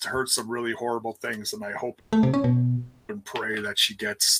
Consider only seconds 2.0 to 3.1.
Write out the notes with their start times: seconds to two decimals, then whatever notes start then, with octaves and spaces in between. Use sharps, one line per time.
2.13 A3
2.23 C3
2.34 C#4
2.44 B2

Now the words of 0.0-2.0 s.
heard some really horrible things, and I hope